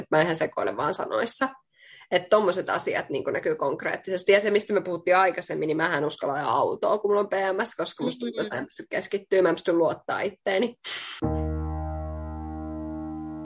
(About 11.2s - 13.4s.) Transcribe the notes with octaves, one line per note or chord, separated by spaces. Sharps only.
D#2 D#3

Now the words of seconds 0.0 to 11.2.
että mä ihan sekoilen vaan sanoissa. Että tommoset asiat niin näkyy konkreettisesti. Ja se, mistä me puhuttiin aikaisemmin, niin mähän uskalla ajaa autoa, kun mulla on PMS, koska musta tuntuu, että mä en pysty keskittyä, mä en pysty luottaa itteeni.